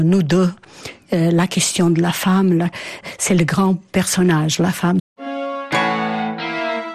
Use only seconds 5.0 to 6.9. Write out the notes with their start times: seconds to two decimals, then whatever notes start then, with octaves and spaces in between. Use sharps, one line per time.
5.21 C#4 C#5 F5
5.72 A2 E3 B4 C#5 F#5
6.39 A#3 E4 E5